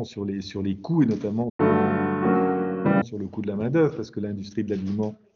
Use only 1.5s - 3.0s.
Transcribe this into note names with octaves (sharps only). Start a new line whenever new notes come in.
G2 D3 F#3 A3
F#3 A#3 C#4 F#4
C#3 E3 G3